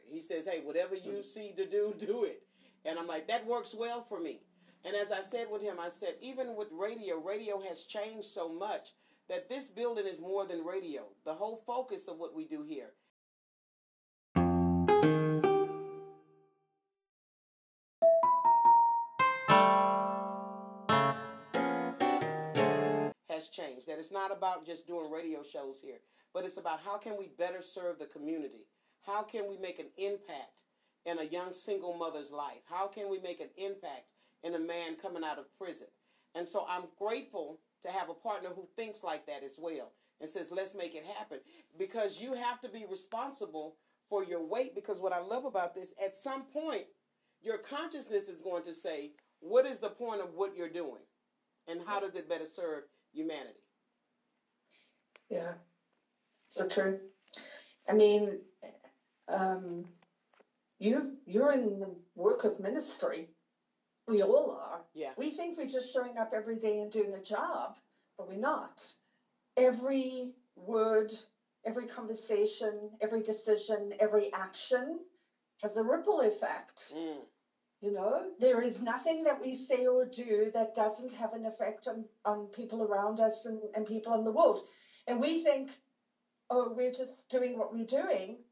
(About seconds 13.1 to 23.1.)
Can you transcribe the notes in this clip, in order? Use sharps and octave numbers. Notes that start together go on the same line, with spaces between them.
F2
G#4
D#3
G4
E5
B5
A#5
A#5
C5
G3 A3 A4
C#3 A3
F3 A#3 B3 C#4 G#4
B3 C4 D4 F#4 G4
D#3
D3 F#3 G#3 A3 G#4 C5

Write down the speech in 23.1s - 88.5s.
has changed. That it's not about just doing radio shows here, but it's about how can we better serve the community? How can we make an impact in a young single mother's life? How can we make an impact in a man coming out of prison? And so I'm grateful to have a partner who thinks like that as well and says, let's make it happen. Because you have to be responsible for your weight. Because what I love about this, at some point, your consciousness is going to say, what is the point of what you're doing? And how does it better serve humanity? Yeah, so true. I mean, um, you you're in the work of ministry, we all are. Yeah. We think we're just showing up every day and doing a job, but we're not. Every word, every conversation, every decision, every action has a ripple effect. Mm. You know, there is nothing that we say or do that doesn't have an effect on, on people around us and, and people in the world. And we think, oh, we're just doing what we're doing.